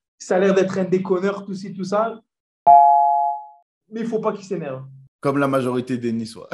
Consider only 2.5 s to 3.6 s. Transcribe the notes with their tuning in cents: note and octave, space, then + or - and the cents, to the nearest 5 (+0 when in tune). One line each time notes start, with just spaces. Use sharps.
F5 +0 G#5 +30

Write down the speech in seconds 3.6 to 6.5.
Mais il ne faut pas qu'ils s'énervent. Comme la majorité des Niçois.